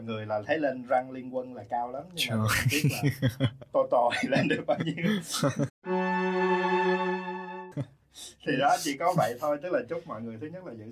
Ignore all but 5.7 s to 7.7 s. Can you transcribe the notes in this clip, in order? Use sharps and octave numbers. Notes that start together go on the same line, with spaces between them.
F#3 A5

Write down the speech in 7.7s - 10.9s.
thì đó chỉ có vậy thôi tức là chúc mọi người thứ nhất là giữ